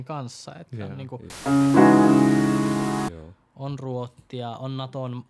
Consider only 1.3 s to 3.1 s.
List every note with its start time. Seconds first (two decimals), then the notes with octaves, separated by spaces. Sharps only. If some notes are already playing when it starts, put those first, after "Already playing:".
1.46 C#3
1.74 E3 G#3 D#4 F#4
2.03 C#3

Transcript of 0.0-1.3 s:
kanssa. Että on, niin kuin,